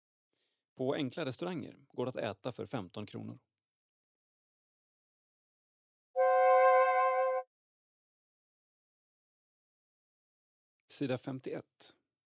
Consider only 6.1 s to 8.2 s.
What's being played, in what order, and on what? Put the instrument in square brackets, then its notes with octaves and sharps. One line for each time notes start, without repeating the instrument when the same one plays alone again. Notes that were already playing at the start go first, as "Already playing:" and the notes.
[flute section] C5 F#5